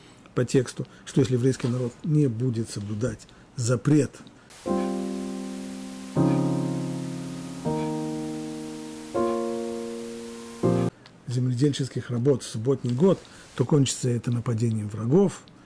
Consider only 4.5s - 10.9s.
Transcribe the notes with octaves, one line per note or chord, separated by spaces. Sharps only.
G3 C4 F4 C5
C#3 F3 C4 D#4
D#3 A#3 D#4
A#3 F4 A#4 C#5
A#2 F3 C4 G4 C5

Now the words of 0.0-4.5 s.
по тексту, что если еврейский народ не будет соблюдать запрет–